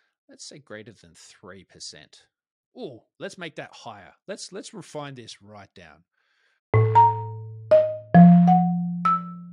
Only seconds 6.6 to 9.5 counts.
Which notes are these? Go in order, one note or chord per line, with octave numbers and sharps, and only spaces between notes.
A2
A#5
D#5
F3
F#5
E6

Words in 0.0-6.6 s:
let's say greater than 3%. Oh, let's make that higher. Let's let's refine this right down.